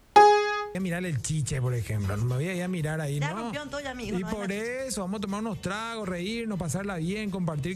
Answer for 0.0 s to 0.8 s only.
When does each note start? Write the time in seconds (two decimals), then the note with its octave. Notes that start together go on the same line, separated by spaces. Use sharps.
0.16 G#4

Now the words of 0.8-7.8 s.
a mirar el chiche, por ejemplo. No me voy a ir a mirar ahí, Ya ¿no? todo, amigo, Y no por eso, vamos a tomar unos tragos, reírnos, pasarla bien, compartir